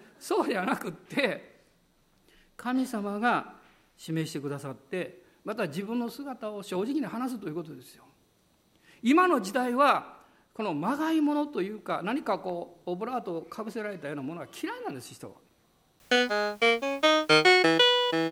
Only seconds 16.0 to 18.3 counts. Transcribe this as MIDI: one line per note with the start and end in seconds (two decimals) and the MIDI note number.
16.11 16.24 59
16.30 16.50 56
16.62 16.74 58
16.82 16.95 61
17.03 17.20 63
17.29 17.39 51
17.45 17.60 66
17.64 17.77 52
17.79 18.11 71
18.12 18.29 52